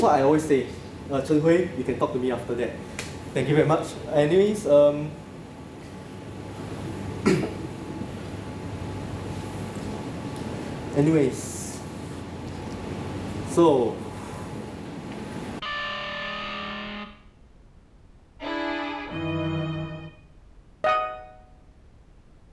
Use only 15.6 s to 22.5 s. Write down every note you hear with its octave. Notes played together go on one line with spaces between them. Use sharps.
G#3 D5
D4 E4 G#4
F#2 D#3 E3 D#5
D#5 F#5 D#6